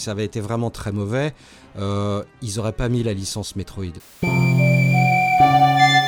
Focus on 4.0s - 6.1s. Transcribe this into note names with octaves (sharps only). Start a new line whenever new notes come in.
C3 F3 D7
D5
F#5
C#3 D5
A6 C7